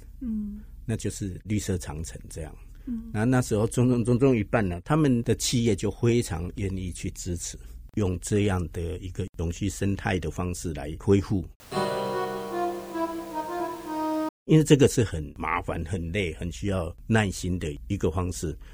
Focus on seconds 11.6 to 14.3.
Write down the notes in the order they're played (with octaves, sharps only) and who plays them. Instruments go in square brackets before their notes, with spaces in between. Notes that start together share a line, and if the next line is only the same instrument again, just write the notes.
[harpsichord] C3 D#3 G3 [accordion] F#4
[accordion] F#4
F4
E4
D#4
F4
E4
D#4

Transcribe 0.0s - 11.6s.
嗯，那就是绿色长城这样。”嗯，那那时候中中中中一半呢，他们的企业就非常愿意去支持，用这样的一个永续生态的方式来恢复，